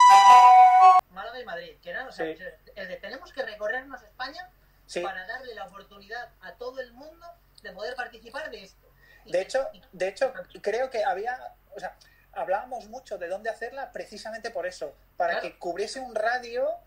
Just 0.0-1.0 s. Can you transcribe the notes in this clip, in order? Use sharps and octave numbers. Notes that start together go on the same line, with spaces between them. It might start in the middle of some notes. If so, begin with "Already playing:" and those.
Already playing: B5
G5
F#5
C#6